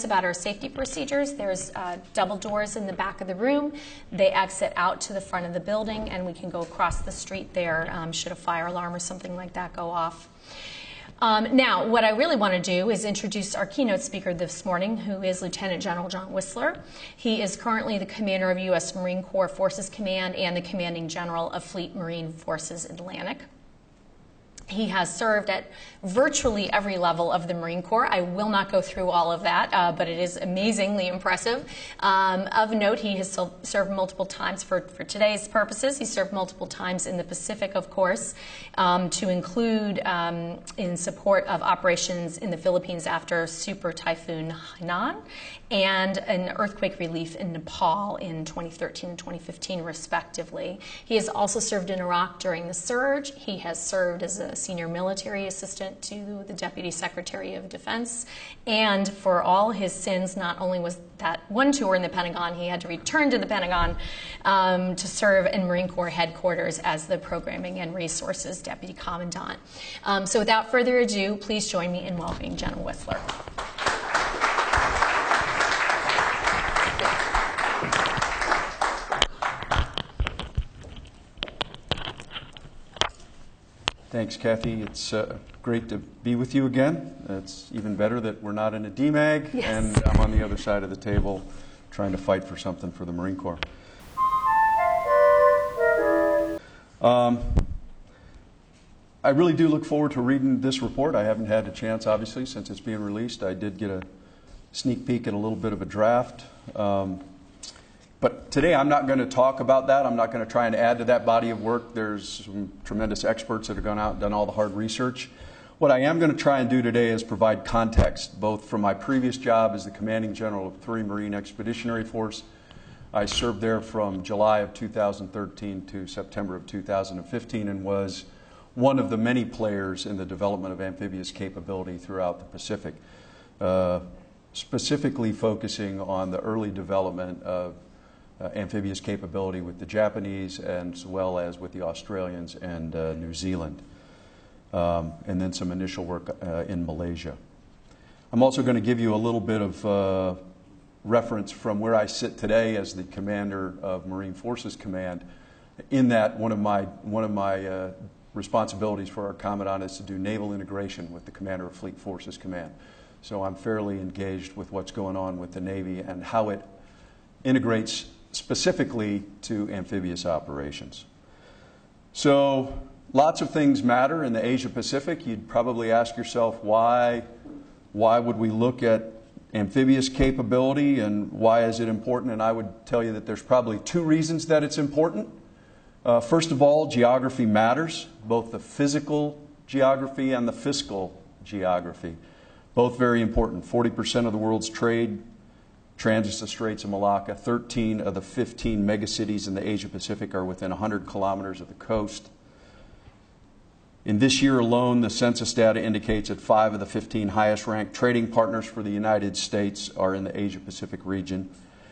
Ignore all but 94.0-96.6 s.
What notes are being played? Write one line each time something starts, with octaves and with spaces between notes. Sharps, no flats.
C6 D#6
A5
E5 F5 C6
B4 D5 C6
A#4 D#5 E5
E4 G#4 D5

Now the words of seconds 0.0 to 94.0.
about our safety procedures. There's uh, double doors in the back of the room. They exit out to the front of the building, and we can go across the street there um, should a fire alarm or something like that go off. Um, now, what I really want to do is introduce our keynote speaker this morning, who is Lieutenant General John Wissler. He is currently the commander of U.S. Marine Corps Forces Command and the commanding general of Fleet Marine Forces Atlantic. He has served at virtually every level of the Marine Corps. I will not go through all of that, uh, but it is amazingly impressive. Um, of note, he has served multiple times for, for today's purposes. He served multiple times in the Pacific, of course, um, to include um, in support of operations in the Philippines after Super Typhoon Haiyan and an earthquake relief in Nepal in 2013 and 2015, respectively. He has also served in Iraq during the surge. He has served as a senior military assistant to the Deputy Secretary of Defense. And for all his sins, not only was that one tour in the Pentagon, he had to return to the Pentagon um, to serve in Marine Corps headquarters as the Programming and Resources Deputy Commandant. Um, so without further ado, please join me in welcoming General Wissler. Thanks, Kathy. It's uh, great to be with you again. It's even better that we're not in a DMAG yes. and I'm on the other side of the table trying to fight for something for the Marine Corps.